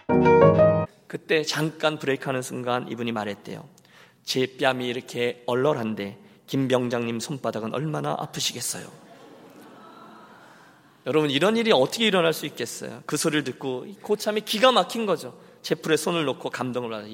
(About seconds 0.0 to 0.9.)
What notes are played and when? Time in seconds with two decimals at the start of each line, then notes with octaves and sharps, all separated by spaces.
0.09 E2 D#3 F#3 A#4
0.25 A#4
0.41 G#2 E3 C#5
0.59 D#5